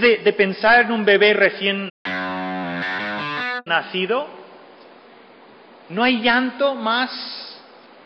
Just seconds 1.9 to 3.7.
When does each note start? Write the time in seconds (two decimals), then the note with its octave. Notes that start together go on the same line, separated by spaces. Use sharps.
2.06 F#2
2.63 F2
2.82 F#2
3.00 G#2
3.18 D3
3.37 B3